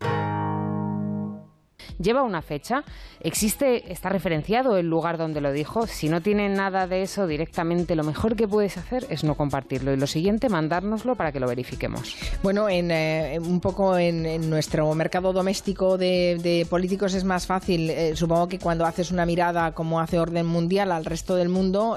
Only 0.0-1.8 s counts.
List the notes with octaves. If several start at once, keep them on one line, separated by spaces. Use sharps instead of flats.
G#2 D#3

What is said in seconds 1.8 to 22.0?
lleva una fecha, existe, está referenciado el lugar donde lo dijo. Si no tiene nada de eso directamente, lo mejor que puedes hacer es no compartirlo. Y lo siguiente, mandárnoslo para que lo verifiquemos. Bueno, en, eh, un poco en, nuestro mercado doméstico de, políticos es más fácil. Eh, supongo que cuando haces una mirada como hace Orden Mundial al resto del mundo